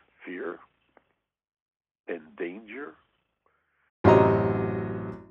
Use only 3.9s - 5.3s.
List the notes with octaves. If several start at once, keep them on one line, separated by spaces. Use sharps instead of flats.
A1 F#2 C3 F#3 D#5 A#5